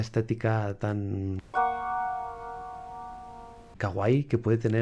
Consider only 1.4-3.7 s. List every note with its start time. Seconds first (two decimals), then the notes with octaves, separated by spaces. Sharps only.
1.54 A#3 F#5 C#6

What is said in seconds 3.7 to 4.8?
kawaii que puede tener